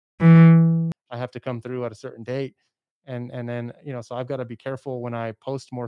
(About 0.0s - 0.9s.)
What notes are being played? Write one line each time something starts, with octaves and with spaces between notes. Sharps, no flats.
E3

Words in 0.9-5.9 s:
I have to come through at a certain date. And and then you know, so I've got to be careful when I post more